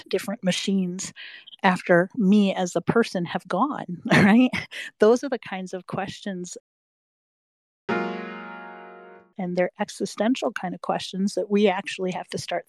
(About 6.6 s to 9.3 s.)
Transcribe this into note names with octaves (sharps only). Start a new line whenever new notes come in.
F#3 G#3 A#3 F4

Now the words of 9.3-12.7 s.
and they're existential kind of questions that we actually have to start